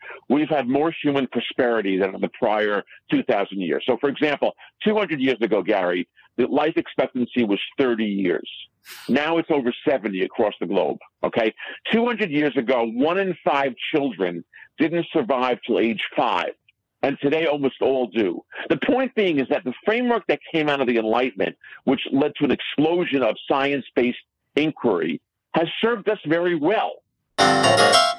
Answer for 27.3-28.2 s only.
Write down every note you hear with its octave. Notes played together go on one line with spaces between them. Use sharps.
G2 D3 F3 C4 D6
F#2 A2 F3 A#5
G#2 F#3 A#3 G#4 A#4
E5 F5 G5 C6 C#6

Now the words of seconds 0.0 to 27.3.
we've had more human prosperity than in the prior 2,000 years. So, for example, 200 years ago, Gary, the life expectancy was 30 years. Now it's over 70 across the globe. Okay. 200 years ago, one in five children didn't survive till age five. And today almost all do. The point being is that the framework that came out of the Enlightenment, which led to an explosion of science-based inquiry, has served us very well.